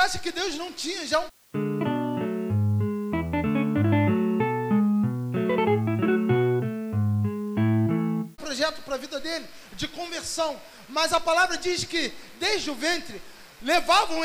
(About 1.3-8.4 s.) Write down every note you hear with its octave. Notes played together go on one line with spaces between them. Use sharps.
D3 G#3
E4
B2 D4
F#3 A3
G#2
G#3
E2 E4
D4
D3 A3
C#4
G#2 D4
E4
D4
F#3 A3
B2 A4
G#3
B2
F#3 A3
B4
A4
A2 G#4
E4
F#3 A3 E4
F#4
B2 F#4
A3
G#2
G#3
A2 E4
E3 A3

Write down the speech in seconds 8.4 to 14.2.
projeto para a vida dele de conversão? Mas a palavra diz que desde o ventre levavam